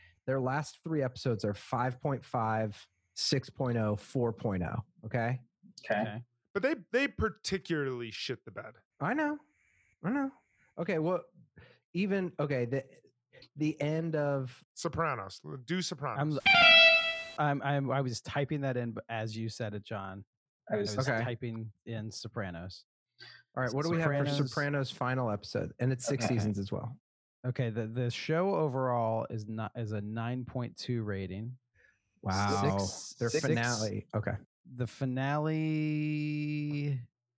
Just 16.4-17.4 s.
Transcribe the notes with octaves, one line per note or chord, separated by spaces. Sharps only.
G5
F5
E5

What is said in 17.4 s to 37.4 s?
I'm, I'm, I'm, I was typing that in but as you said it, John. I I was was Okay. typing in Sopranos. all right. What do we have for Sopranos. Final episode? And it's six Okay. seasons as well. Okay, the the show overall is not is a nine point two rating. Wow. Six- Their six- finale. Okay. The finale,